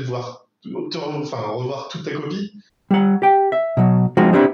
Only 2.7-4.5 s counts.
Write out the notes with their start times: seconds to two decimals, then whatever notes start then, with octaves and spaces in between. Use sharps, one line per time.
2.91 G3 F#5
3.22 G4 G5
3.52 E5
3.77 B2 F#3
4.17 F3 G#3 C4 D#4 F4 F#4
4.33 B3 C4 D4 E4 G4 C5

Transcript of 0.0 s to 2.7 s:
voir, enfin revoir toute ta copie.